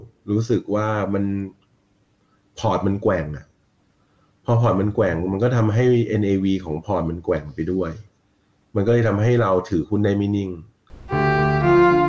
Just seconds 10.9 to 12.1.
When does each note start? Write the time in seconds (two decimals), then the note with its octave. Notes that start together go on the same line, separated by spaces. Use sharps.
11.11 D2 G4
11.38 D2
11.64 F3 F4
11.90 D3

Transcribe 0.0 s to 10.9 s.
รู้สึกว่ามันพอร์ตมันแกว่งอะพอพอร์ตมันแกว่งมันก็ทำให้ NAV ของพอร์ตมันแกว่งไปด้วย มันก็เลยทำให้เราถือหุ้นได้ไม่นิ่ง